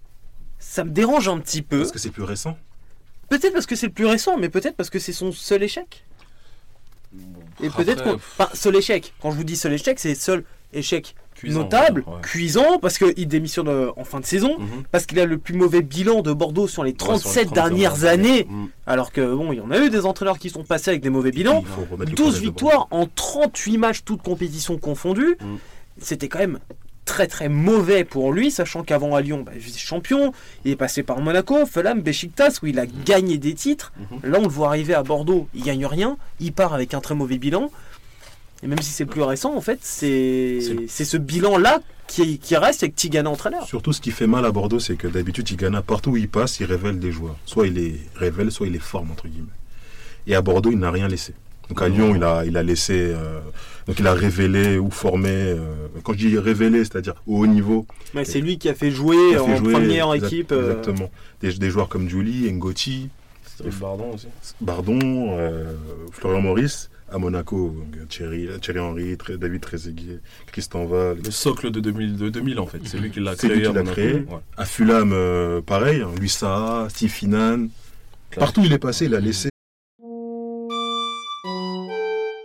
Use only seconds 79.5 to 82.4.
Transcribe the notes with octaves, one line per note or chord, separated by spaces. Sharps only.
A#3
D6
F#3 B5
A4 G5